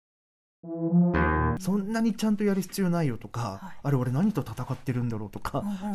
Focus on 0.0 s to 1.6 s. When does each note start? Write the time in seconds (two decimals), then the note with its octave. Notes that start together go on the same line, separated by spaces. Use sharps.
0.63 E3
0.90 F3
1.14 D#2
1.38 A#2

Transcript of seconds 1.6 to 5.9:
そんなにちゃんとやる必要ないよとか、はい。あれ俺何と戦ってるんだろうとか、うんうん。